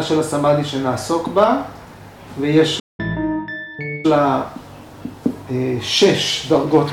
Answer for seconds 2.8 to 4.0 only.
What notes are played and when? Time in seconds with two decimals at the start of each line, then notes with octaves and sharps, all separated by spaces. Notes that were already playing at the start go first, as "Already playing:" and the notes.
2.99 A1 G#3 E4 A6
3.17 D#4
3.48 A6
3.79 D3 C#7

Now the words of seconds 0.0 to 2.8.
של הסמדהי שנעסוק בה, ויש